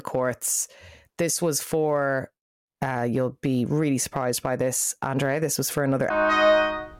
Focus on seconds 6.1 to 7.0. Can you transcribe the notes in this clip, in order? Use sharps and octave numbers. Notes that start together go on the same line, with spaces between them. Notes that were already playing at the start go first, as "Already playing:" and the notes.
Already playing: G#3 D#4 F#4
D#5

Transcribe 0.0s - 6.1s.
courts. This was for uh, you'll be really surprised by this, Andre. This was for another